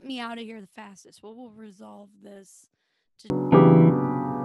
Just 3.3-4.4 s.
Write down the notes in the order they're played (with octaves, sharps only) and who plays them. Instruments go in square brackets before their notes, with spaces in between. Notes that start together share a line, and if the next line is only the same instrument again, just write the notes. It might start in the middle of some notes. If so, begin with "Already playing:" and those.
Already playing: [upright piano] C#3 F#3 B3 D4
[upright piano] C#3 F#3 B3 D4 G4 [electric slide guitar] E3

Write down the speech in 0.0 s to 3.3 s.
me out of here the fastest? What will resolve this to